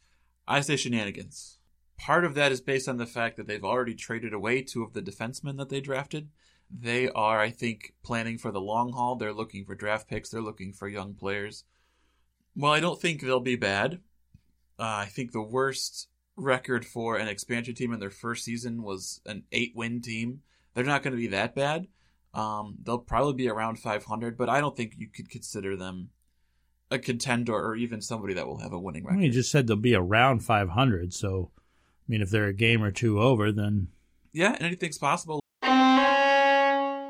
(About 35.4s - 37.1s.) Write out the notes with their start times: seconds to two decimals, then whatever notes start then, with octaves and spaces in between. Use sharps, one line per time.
35.63 C4
35.96 C#4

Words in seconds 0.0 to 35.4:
I say shenanigans. Part of that is based on the fact that they've already traded away two of the defensemen that they drafted. They are, I think, planning for the long haul. They're looking for draft picks. They're looking for young players. Well, I don't think they'll be bad. Uh, I think the worst record for an expansion team in their first season was an eight win team. They're not going to be that bad. Um, they'll probably be around 500, but I don't think you could consider them a contender or even somebody that will have a winning record. mean, you just said they'll be around 500. So, mean, if they're a game or two over, then Yeah, and anything's possible.